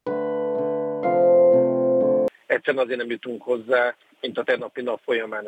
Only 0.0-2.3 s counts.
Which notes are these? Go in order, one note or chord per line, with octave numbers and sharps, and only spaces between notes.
D3 A3 B4
D3 A3
C3 F3 A3 F5
C3 F3 A3
D3 F3 A3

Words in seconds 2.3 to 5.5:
Egyszerűen azért nem jutunk hozzá, mint a tegnapi nap folyamán